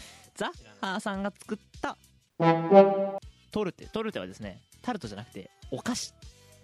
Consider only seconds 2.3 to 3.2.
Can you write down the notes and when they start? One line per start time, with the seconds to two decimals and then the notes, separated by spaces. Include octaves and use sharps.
2.41 E3
2.71 G3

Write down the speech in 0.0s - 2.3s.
ザッハーさんが作った